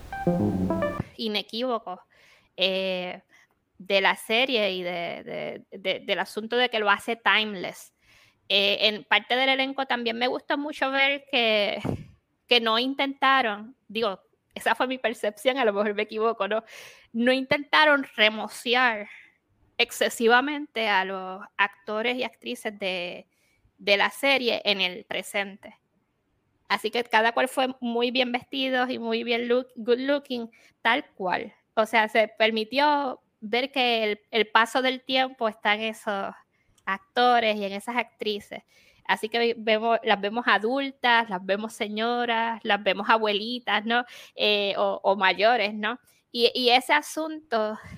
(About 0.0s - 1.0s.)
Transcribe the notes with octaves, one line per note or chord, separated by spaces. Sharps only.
G5
F3
G#2
F#2
E4
D5